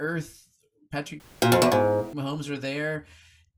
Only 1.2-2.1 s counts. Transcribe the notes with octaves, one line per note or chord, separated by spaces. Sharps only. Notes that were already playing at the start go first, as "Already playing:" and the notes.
A#2
F2
E2
G#2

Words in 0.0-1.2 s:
earth. Patrick